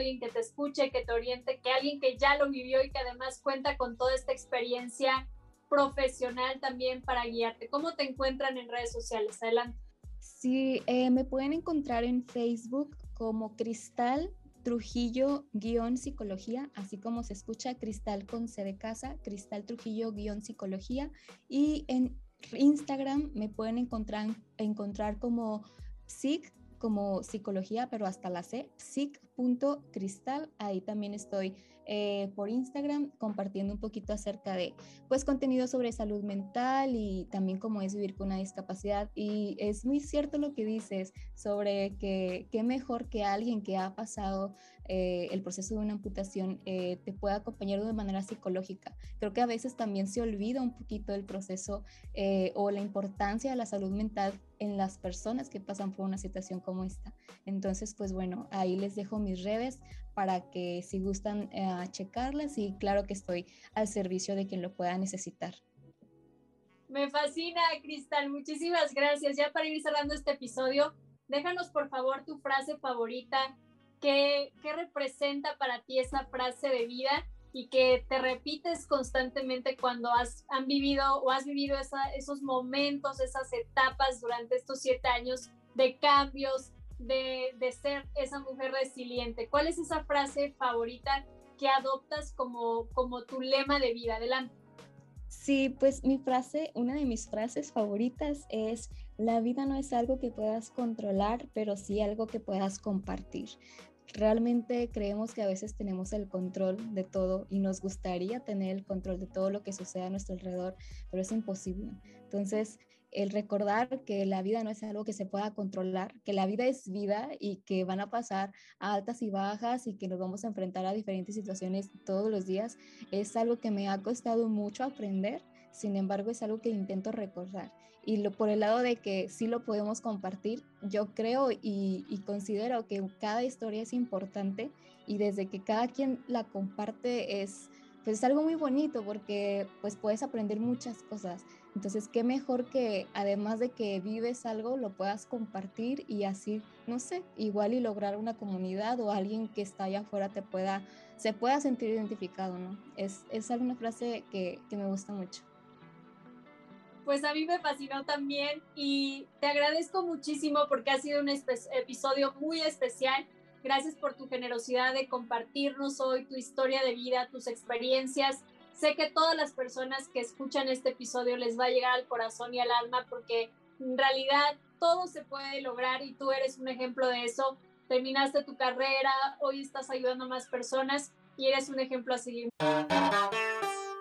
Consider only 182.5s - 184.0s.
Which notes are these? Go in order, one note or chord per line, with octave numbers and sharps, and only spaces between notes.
D3
F2
G3
A3
G4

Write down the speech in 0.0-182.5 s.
alguien que te escuche, que te oriente, que alguien que ya lo vivió y que además cuenta con toda esta experiencia profesional también para guiarte? ¿Cómo te encuentran en redes sociales? Adelante. Sí, eh, me pueden encontrar en Facebook como Cristal Trujillo guion psicología, así como se escucha Cristal con C de casa, Cristal Trujillo guion psicología. Y en Instagram me pueden encontrar, encontrar como SIG como psicología, pero hasta la C, psic.cristal. Ahí también estoy eh, por Instagram compartiendo un poquito acerca de pues contenido sobre salud mental y también cómo es vivir con una discapacidad. Y es muy cierto lo que dices sobre que qué mejor que alguien que ha pasado eh, el proceso de una amputación eh, te pueda acompañar de manera psicológica. Creo que a veces también se olvida un poquito el proceso o la importancia de la salud mental en las personas que pasan por una situación como esta. Entonces, pues bueno, ahí les dejo mis redes para que si gustan eh, checarlas y claro que estoy al servicio de quien lo pueda necesitar. Me fascina, Cristal. Muchísimas gracias. Ya para ir cerrando este episodio, déjanos por favor tu frase favorita. ¿Qué, representa para ti esa frase de vida? y que te repites constantemente cuando has han vivido o has vivido esos momentos, esas etapas durante estos siete años de cambios, de, de, ser esa mujer resiliente. ¿Cuál es esa frase favorita que adoptas como, como tu lema de vida? Adelante. Sí, pues mi frase, una de mis frases favoritas es, la vida no es algo que puedas controlar, pero sí algo que puedas compartir realmente creemos que a veces tenemos el control de todo y nos gustaría tener el control de todo lo que sucede a nuestro alrededor, pero es imposible. Entonces, el recordar que la vida no es algo que se pueda controlar, que la vida es vida y que van a pasar altas y bajas y que nos vamos a enfrentar a diferentes situaciones todos los días, es algo que me ha costado mucho aprender sin embargo es algo que intento recordar. Y lo, por el lado de que sí lo podemos compartir, yo creo y, considero que cada historia es importante y desde que cada quien la comparte es, pues es algo muy bonito porque pues puedes aprender muchas cosas. Entonces, qué mejor que además de que vives algo, lo puedas compartir y así, no sé, igual y lograr una comunidad o alguien que está allá afuera te pueda, se pueda sentir identificado, ¿no? Es, es alguna frase que, que me gusta mucho pues a mí me fascinó también y te agradezco muchísimo porque ha sido un episodio muy especial. Gracias por tu generosidad de compartirnos hoy tu historia de vida, tus experiencias. Sé que todas las personas que escuchan este episodio les va a llegar al corazón y al alma porque en realidad todo se puede lograr y tú eres un ejemplo de eso. Terminaste tu carrera, hoy estás ayudando a más personas y eres un ejemplo a seguir.